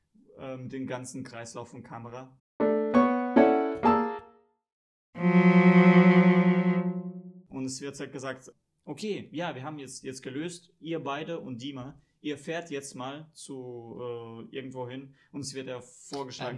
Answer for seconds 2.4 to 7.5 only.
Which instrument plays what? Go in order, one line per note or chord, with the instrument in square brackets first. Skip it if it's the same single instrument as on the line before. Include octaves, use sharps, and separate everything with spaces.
[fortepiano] A3 D4
B3 C#5 C#6
C#4 E4 A4 C#5 D5 F#5
A#3 G#4 A5 E6
[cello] F3 F#3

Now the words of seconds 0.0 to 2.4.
äh, mit dem ganzen Kreislauf von Kamera.